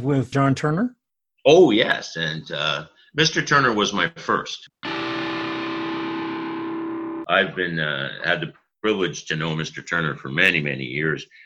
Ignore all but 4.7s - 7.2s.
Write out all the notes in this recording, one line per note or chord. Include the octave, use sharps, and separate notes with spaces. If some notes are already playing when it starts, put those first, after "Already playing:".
D4 E4 G4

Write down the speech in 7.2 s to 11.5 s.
I've been uh, had the privilege to know Mr. Turner for many many years